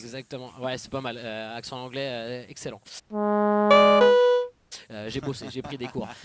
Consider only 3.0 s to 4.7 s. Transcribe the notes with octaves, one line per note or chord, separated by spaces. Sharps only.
G#3
D5
B4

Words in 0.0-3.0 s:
Exactement, ouais, c'est pas mal. Euh, accent anglais, euh, excellent.